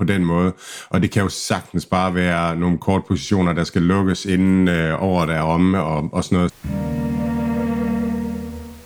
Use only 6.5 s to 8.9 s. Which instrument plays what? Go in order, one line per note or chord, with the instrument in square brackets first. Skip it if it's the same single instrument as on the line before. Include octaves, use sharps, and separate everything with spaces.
[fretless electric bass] D#2 C#3 [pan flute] G3 [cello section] A#3 B3